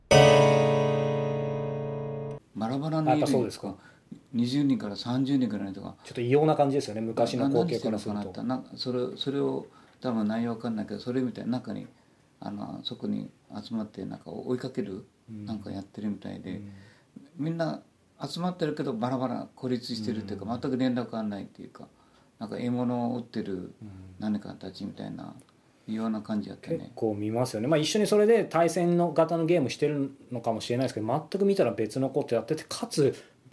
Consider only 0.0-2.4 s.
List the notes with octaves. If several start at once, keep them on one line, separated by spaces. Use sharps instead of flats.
A2 C#3 D4 D#4 F#5 B5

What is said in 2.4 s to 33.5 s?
バラバラにいるぱそうですか。20人から30人ぐらいの人が。ちょっと異様な感じですよね。昔の光景からすると。それそれを多分内容わかんないけどそれみたいな中にあのそこに集まってなんか追いかけるうん。なんかやってるみたいで、うん。みんな集まってるけどバラバラ孤立してるっていうか、全く連絡がないっていうかなんか獲物を追ってる何かたちみたいなような感じやったね。結構見ますよね、まあ、一緒にそれで対戦の型のゲームしてるのかもしれないですけど全く見たら別のことやっててかつ